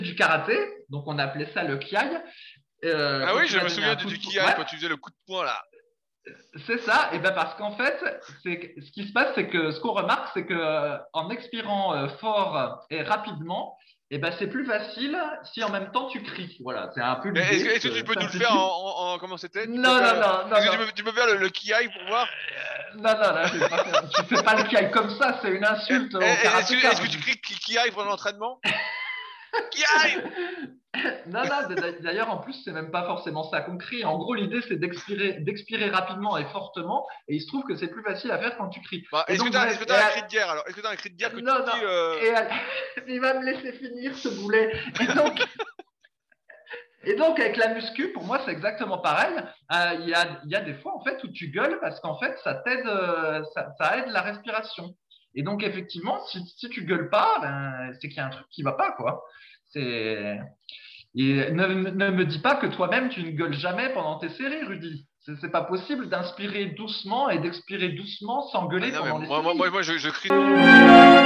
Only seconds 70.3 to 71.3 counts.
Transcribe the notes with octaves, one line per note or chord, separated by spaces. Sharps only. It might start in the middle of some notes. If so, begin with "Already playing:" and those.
Already playing: G3 C#4
F3 A#3 C#4 G5
F5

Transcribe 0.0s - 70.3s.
du karaté, donc on appelait ça le kiai. Euh, ah oui, je me souviens du, kiai quand tu faisais le coup de poing là. C'est ça, et ben parce qu'en fait, c'est ce qui se passe, c'est que ce qu'on remarque, c'est que en expirant euh, fort et rapidement, et ben c'est plus facile si en même temps tu cries. Voilà, c'est un peu. Est-ce que, tu peux nous le faire en, en, comment c'était? Non, non, non, non. Est-ce que tu peux, faire le, le kiai pour voir? Euh, Non, non, non, pas, tu fais pas le kiai comme ça, c'est une insulte. Est-ce que, que, tu cries kiai pendant l'entraînement? Kiai non, non, d'ailleurs, en plus, c'est même pas forcément ça qu'on crie. En gros, l'idée, c'est d'expirer, d'expirer rapidement et fortement. Et il se trouve que c'est plus facile à faire quand tu cries. Bah, est-ce que tu as, un cri de guerre alors? Est-ce que tu as un cri de guerre que non, tu non. Euh... Et il va me laisser finir ce boulet. Et donc, et donc avec la muscu, pour moi, c'est exactement pareil. Euh, il y, a, y, a, des fois, en fait, où tu gueules parce qu'en fait, ça t'aide, euh, ça, ça, aide la respiration. Et donc, effectivement, si, si tu gueules pas, ben, c'est qu'il y a un truc qui va pas, quoi. C'est et ne, ne, me dis pas que toi-même tu ne gueules jamais pendant tes séries, Rudy. C'est pas possible d'inspirer doucement et d'expirer doucement sans gueuler ah pendant les moi, séries. Moi, moi, je, je crie